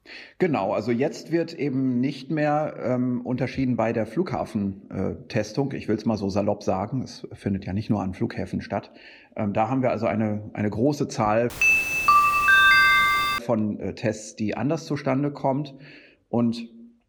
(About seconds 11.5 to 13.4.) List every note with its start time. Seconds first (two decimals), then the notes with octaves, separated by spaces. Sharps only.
11.61 E7
12.08 D6
12.48 G6
12.71 C7